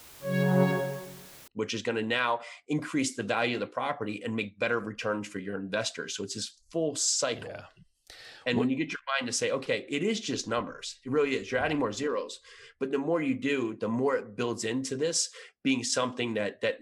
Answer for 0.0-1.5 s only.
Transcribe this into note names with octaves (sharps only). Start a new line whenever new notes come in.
C#3 F#3 C#5
C#5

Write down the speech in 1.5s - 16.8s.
which is going to now increase the value of the property and make better returns for your investors. So it's this full cycle. Yeah. And when you get your mind to say, okay, it is just numbers, it really is. You're adding more zeros, but the more you do, the more it builds into this being something that that